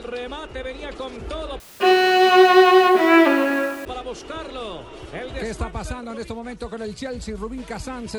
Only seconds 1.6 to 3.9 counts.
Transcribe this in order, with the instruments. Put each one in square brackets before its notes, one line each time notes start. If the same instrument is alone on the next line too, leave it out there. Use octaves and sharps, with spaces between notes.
[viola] F#4
E4
C#4